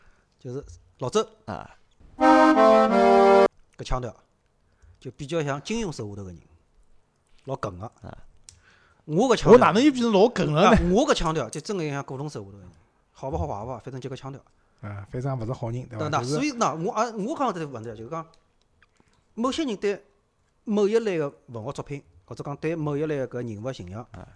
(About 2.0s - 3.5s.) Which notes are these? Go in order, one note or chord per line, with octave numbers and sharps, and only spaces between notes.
C4 D#4
A3 C4
G3 A#3